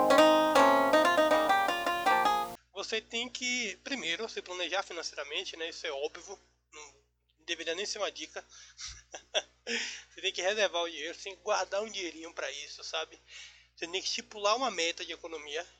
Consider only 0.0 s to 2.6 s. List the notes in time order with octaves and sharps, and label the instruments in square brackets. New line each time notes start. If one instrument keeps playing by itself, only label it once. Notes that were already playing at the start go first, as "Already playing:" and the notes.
Already playing: [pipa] D#3 G#3 C4
C#4
D#4
C3 F3 A#3 C#4
D#4
F4
D#4
C#3 G3 A#3 D#4
G4
F4
F4
F3 A#3 G4
G#4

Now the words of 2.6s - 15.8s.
Você tem que, primeiro, se planejar financeiramente, né? Isso é óbvio, não deveria nem ser uma dica. você tem que reservar o dinheiro, você tem que guardar um dinheirinho para isso, sabe? Você tem que estipular uma meta de economia.